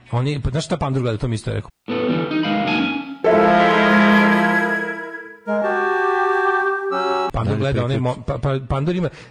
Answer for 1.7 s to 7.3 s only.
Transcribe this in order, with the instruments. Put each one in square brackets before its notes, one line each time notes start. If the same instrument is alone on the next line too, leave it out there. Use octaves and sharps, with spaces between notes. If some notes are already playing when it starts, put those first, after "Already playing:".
[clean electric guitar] A2 B3 A4
D3 E3 G3
D#4
D#3 G#3 F5 B5
F#2 D#3 A#3 C4 G#5 A5
C#4
[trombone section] F3 [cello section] G#3 D#4 [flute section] E4 A#4 G#6 [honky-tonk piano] A4 E5
[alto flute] G#3 [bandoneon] A#4
[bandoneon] F#4 A5 [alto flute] G4
[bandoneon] F#3 C#4 E6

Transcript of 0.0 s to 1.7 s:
Oni, pa znaš šta Pandur gleda, to mi isto rekao.